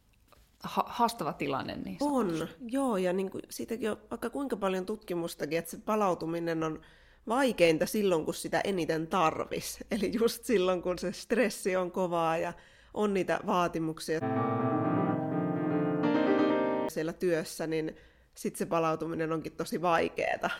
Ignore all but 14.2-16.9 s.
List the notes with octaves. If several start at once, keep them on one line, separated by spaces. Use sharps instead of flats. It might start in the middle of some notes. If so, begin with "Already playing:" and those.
Already playing: A2 C3
A#2
A2 C3
C3 D#3
D3 F3
D#3 G3
C3 D#3
D3 F3
F3
D#3
D3 F3
A#3 D4
C4 D#4
D#4 G4
D#4 G4
C4 D#4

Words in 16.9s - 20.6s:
siellä työssä, niin sitten se palautuminen onkin tosi vaikeaa